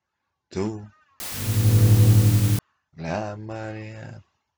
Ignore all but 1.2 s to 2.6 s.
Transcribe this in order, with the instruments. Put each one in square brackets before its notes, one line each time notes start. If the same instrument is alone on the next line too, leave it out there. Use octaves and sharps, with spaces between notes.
[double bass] G1 A2